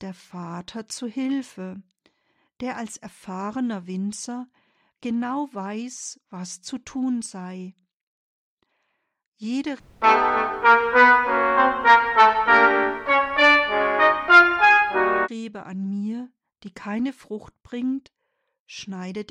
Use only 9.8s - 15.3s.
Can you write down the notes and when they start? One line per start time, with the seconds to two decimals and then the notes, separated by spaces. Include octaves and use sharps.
10.02 A3 B3 D#4 G4 A4
10.33 A3 A4
10.63 A#3 A#4
10.94 B3 B4
11.25 A#3 C#4 F#4
11.55 C4 C5
11.85 A#3 A#4
12.16 A3 A4
12.46 A3 A#3 D4 G4 A#4
13.07 C#4 C#5
13.38 D4 D5
13.68 G#3 C#4 F#4
13.99 D#4 D#5
14.29 F4 F5
14.60 G#4 G#5
14.90 G3 A#3 D#4 F#4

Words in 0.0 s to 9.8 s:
der Vater zu Hilfe, der als erfahrener Winzer genau weiß, was zu tun sei. Jede